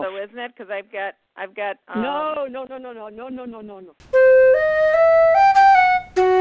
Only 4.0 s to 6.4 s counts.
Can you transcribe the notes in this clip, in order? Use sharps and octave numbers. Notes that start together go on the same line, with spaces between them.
C5
D#5
E5
G5
G5
F#5
F#4